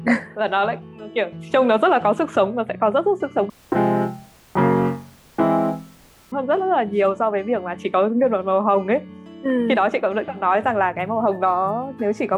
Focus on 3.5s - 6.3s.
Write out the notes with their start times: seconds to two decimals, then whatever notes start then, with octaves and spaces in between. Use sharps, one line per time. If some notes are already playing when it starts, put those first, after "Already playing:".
3.72 C3 F3 G#3
4.55 F#2 C#3 F#3 A#3
5.38 E3 G#3 C4 E4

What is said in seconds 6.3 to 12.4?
hơn rất, rất là nhiều so với việc mà chỉ có nguyên một màu hồng ấy. Ừ. khi đó chị cũng còn nói rằng là cái màu hồng đó nếu chỉ có